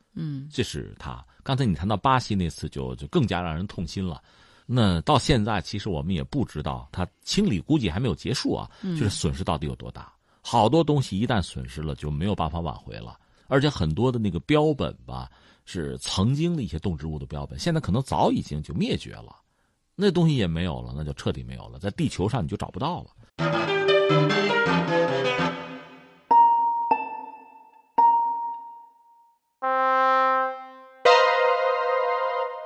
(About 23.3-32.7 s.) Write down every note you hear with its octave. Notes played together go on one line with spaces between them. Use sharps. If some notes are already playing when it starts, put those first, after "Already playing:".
D#2
G#2
G4
D5
D3
G3
A#4
E2
E3
C3
B3
E2
A#5
A5
A#5
C4
B4 C5 D#5 F5 A#5 C6